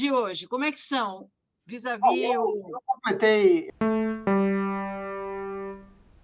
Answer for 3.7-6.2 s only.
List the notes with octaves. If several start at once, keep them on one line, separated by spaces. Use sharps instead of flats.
A3
G3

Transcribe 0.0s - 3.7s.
de hoje, como é que são? Vis-à-vis eu, eu, completei,